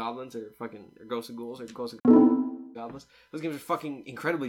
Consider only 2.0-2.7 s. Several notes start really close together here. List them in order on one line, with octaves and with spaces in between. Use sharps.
B3 A4 D#4 E4 C4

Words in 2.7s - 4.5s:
Goblins. Those games are fucking incredibly